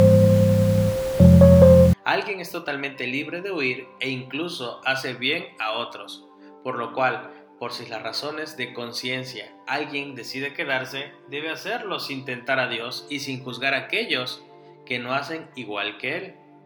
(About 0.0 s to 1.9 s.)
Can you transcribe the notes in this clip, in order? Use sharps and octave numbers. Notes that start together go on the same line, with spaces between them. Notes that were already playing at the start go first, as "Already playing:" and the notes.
Already playing: G#2 E3 G3 A#3 C5
F2 C3 F3 G#3 C#5
C#5
C5